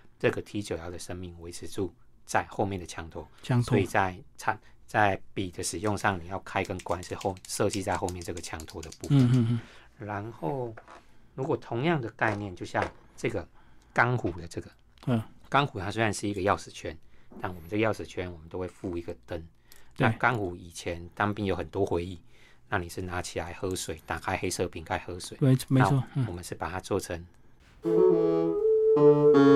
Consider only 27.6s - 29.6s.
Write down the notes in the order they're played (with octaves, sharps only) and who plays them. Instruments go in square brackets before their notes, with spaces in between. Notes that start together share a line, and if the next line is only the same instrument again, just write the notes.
[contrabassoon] E3 [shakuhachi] A4
[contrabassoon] F#3
E3
[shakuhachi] G#4
A4
[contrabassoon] D3
C#3